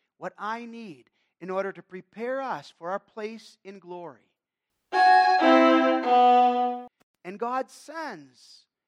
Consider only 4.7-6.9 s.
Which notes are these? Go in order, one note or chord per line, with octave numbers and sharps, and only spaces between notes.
F#4 G#5
C4 E4
B3